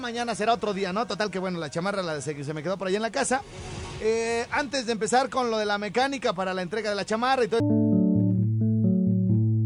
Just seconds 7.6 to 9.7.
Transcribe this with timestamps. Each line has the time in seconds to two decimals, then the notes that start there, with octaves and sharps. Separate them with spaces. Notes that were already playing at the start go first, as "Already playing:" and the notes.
Already playing: A2 D4
7.70 A3
7.92 F#3
8.15 A2
8.38 A2
8.61 A3
8.84 F#3
9.07 A2
9.30 A2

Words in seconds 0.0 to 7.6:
mañana será otro día, ¿no? Total que bueno, la chamarra la, se, me quedó por ahí en la casa. Eh, antes de empezar con lo de la mecánica para la entrega de la chamarra y todo